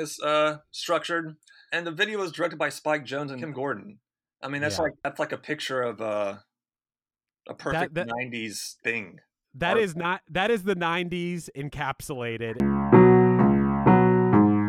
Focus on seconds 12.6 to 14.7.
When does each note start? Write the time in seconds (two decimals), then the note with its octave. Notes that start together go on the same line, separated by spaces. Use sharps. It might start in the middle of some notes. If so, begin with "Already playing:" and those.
Already playing: C#2
12.92 B2 F#3
13.39 C#2
13.86 B2 F#3
14.33 G#2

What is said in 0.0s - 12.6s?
is uh, structured and the video was directed by spike jonze and kim gordon i mean that's Yeah. like that's like a picture of uh, a perfect that- 90s thing That is not that is the 90s encapsulated